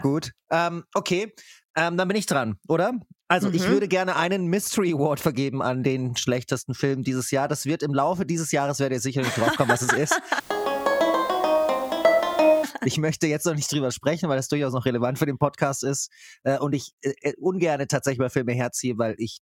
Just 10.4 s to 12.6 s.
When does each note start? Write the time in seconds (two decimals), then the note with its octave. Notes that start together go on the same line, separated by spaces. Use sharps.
10.50 G#4
10.66 C#4
10.86 C#5
11.01 E4
11.14 C5
11.30 F#4
11.44 D#4
11.69 C4
11.92 E4
12.05 E5
12.23 F4
12.39 D#4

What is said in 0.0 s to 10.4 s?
gut. Ähm, okay, ähm, dann bin ich dran, oder? Also, mhm. ich würde gerne einen Mystery Award vergeben an den schlechtesten Film dieses Jahr. Das wird im Laufe dieses Jahres, werdet ihr sicher nicht draufkommen, was es ist.